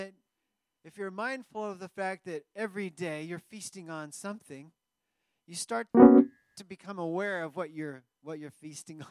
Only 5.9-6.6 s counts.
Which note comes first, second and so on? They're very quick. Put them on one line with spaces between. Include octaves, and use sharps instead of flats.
A#3 F#4 B3 C#4